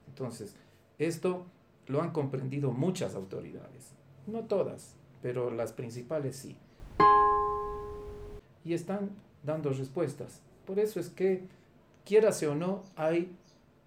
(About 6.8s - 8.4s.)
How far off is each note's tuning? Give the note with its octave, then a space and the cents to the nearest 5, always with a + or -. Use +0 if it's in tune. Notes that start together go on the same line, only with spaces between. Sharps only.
G#4 +0 C6 +5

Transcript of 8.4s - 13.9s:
y están dando respuestas. Por eso es que, quiérase o no, hay